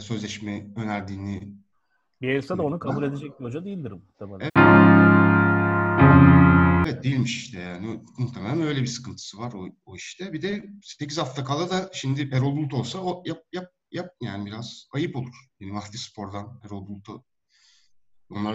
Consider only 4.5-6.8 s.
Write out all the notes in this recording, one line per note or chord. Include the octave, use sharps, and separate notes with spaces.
G#2 F3 C#4 F4
F2 C#3 F3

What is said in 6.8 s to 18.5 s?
evet değilmiş işte yani muhtemelen öyle bir sıkıntısı var o, o işte. Bir de 8 hafta kala da şimdi Erol Bulut olsa o yap yap yap yani biraz ayıp olur. Yeni Mahdi Spor'dan Erol Bulut'u onlar